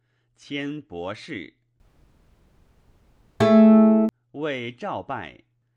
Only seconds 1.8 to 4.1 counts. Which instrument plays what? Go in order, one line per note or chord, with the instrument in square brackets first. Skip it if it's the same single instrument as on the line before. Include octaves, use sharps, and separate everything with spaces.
[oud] A3 E4 G#4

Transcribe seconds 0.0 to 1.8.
迁博士，